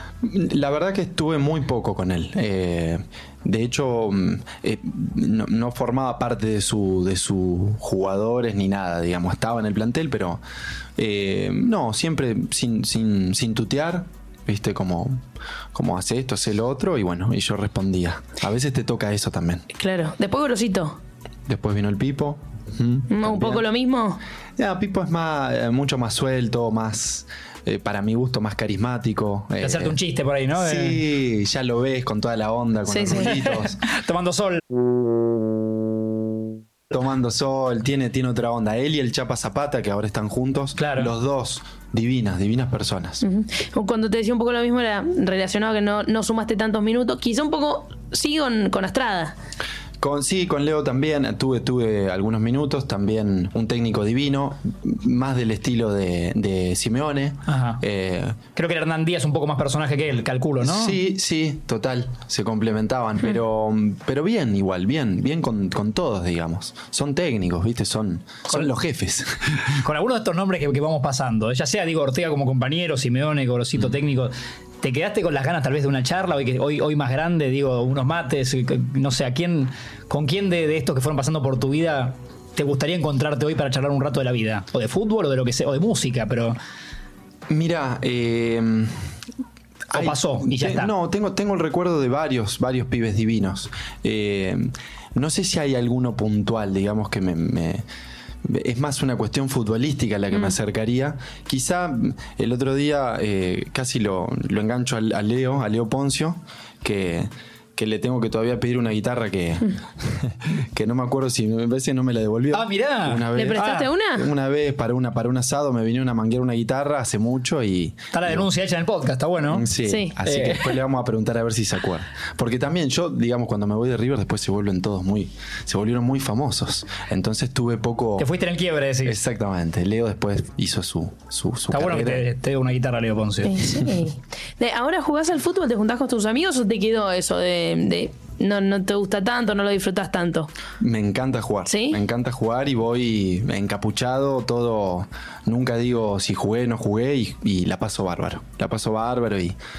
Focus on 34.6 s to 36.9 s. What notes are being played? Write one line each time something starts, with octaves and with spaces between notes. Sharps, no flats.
B2
A#2
A2